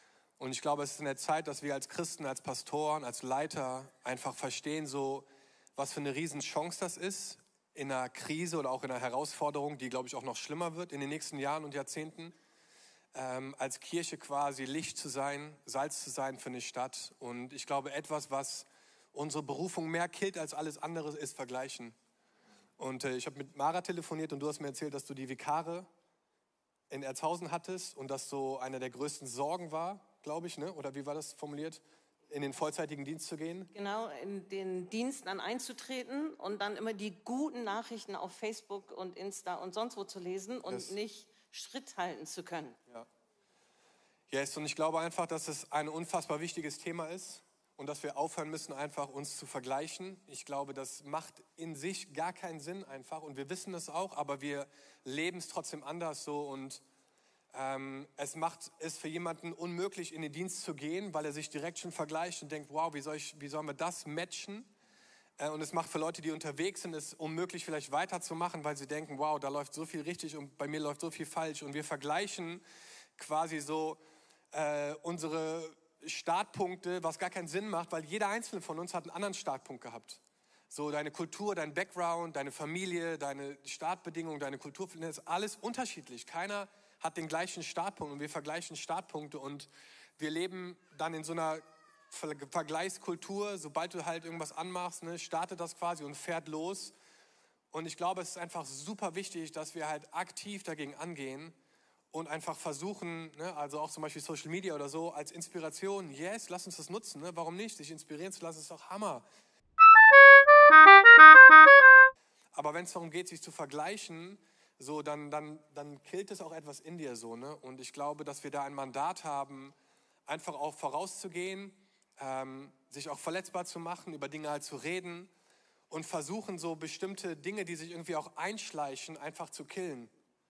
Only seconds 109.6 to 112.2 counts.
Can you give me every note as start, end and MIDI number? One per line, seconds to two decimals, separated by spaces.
109.80 109.91 88
109.95 110.10 81
110.12 110.38 73
110.47 110.68 74
110.71 110.85 63
110.86 110.98 67
111.05 111.17 70
111.18 111.33 63
111.34 111.47 72
111.50 111.64 63
111.66 111.79 73
111.81 112.03 72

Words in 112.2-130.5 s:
Aber wenn es darum geht, sich zu vergleichen, so, dann, dann, dann killt es auch etwas in dir so. Ne? Und ich glaube, dass wir da ein Mandat haben, einfach auch vorauszugehen, ähm, sich auch verletzbar zu machen, über Dinge halt zu reden und versuchen, so bestimmte Dinge, die sich irgendwie auch einschleichen, einfach zu killen.